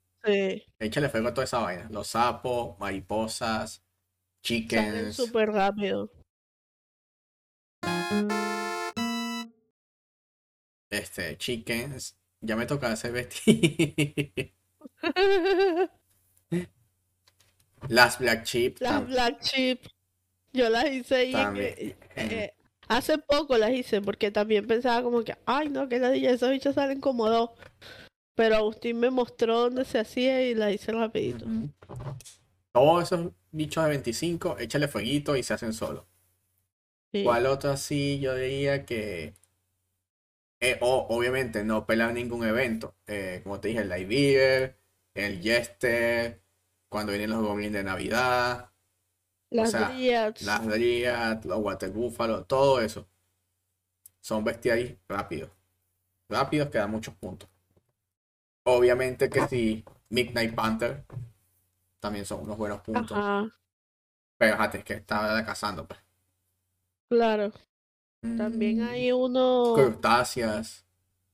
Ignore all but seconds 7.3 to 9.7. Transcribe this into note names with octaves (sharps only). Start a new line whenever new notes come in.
F3 D#4 F4 G#5
G#3
F4 A4
A#3 B5 E6